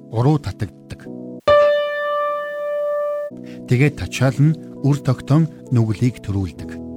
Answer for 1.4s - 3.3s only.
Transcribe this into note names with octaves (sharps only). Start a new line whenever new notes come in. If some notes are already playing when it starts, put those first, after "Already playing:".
D5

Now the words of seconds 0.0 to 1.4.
уруу татагддаг.